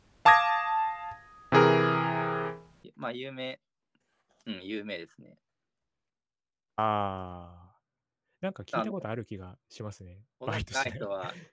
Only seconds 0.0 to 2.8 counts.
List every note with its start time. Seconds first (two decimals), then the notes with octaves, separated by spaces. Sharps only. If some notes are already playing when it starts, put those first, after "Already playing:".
0.25 F5 A5 D6 D#6 G#6 A#6
1.52 C3 E3 G#4 A#4